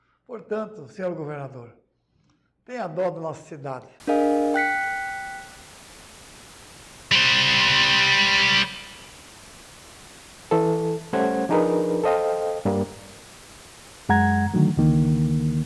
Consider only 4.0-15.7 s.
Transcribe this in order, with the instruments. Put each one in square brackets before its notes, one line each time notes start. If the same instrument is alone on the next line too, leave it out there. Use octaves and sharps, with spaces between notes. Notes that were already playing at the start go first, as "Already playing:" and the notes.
[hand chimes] D4 G#4 A#4 D#5 F5 G#5
G5 F#6 B6 C#7
[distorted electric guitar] G3 C5
[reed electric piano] E3 A4
G3 A3 C#4 C5 F#5 G#6
F3 D4 D#4 G#4 A#4 B4
A4 C5 D#5 F5 G5
G2 G3 A#3
F#2 G#3 F#5 A#5 G#6
D3 D#3 F#3 A3
C#2 D3 D#3 A#3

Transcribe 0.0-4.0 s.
Portanto, senhor governador, tenha dó da nossa cidade.